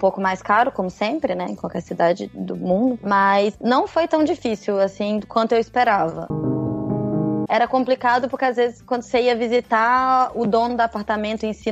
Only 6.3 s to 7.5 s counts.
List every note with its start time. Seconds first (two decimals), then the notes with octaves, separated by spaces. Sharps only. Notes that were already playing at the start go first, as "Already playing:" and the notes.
Already playing: C3 D#3 G#3
6.44 C3
6.66 C3
6.90 G#3
7.13 D#3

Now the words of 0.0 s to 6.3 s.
pouco mais caro, como sempre, né? Em qualquer cidade do mundo, mas não foi tão difícil assim quanto eu esperava.